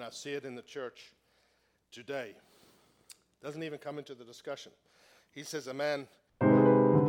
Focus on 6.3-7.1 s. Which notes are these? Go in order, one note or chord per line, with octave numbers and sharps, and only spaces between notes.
C3 D#3 G#3 C5
B4
G#4
B4
D3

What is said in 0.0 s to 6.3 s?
I see it in the church today. Doesn't even come into the discussion. He says, A man